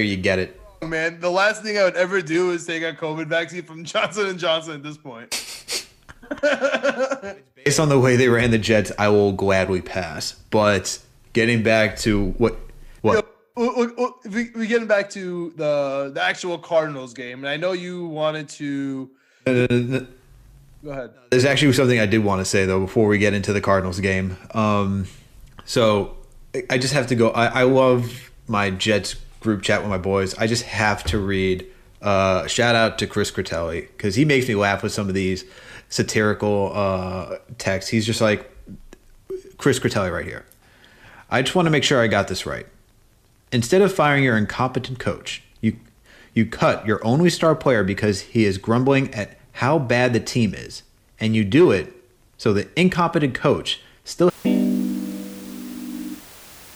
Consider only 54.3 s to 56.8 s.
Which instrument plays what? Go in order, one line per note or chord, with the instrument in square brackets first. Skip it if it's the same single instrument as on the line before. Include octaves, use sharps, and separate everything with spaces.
[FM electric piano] G3 B3 D4 D#4